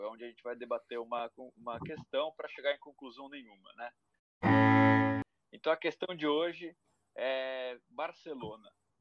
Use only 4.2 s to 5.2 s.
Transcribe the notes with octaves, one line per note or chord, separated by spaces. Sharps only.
A2 C#4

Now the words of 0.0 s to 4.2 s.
É onde a gente vai debater uma, uma questão para chegar em conclusão nenhuma, né?